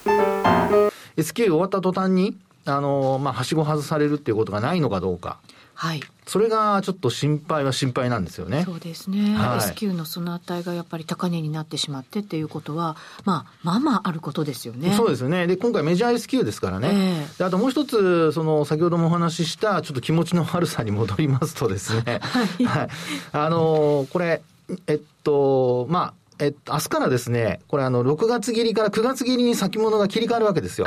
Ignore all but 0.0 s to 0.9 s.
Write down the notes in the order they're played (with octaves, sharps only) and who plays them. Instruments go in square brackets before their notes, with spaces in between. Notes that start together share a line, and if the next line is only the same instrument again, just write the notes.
[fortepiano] G#3 A5
G3 A4 D5
A#1 F2 B2 F5 A5 C6
G#3 G#4 D#5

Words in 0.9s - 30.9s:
SQ 終わった途端に、あのまあ、はしご外されるっていうことがないのかどうか。はい。それがちょっと心配は心配なんですよね。そうですね。はい、S q のその値がやっぱり高値になってしまってっていうことは、まあ、まあまああることですよね。そうですよね。で、今回メジャー S q ですからね。えー、あともう一つ、その、先ほどもお話しした、ちょっと気持ちの悪さに戻りますとですね。はい。はい、あのこれ、えっと、まあ、えっと、明日からですね、これあの、6月切りから9月切りに先物が切り替わるわけですよ。